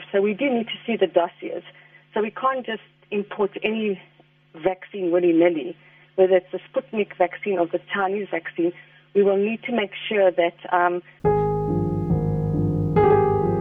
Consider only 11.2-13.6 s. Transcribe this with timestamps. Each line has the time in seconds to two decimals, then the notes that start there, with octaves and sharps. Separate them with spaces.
11.24 G#1 G#4
11.68 G2 F3
12.10 G#1
12.53 G2 F3
12.96 G#1 G#4
13.03 G4
13.10 G#4
13.43 F3